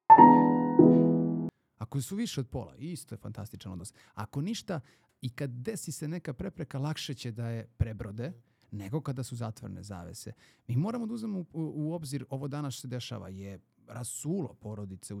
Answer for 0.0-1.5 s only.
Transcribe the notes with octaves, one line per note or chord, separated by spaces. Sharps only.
A5
E3 G#3 B3 D4 A#5
E3 G#3 B3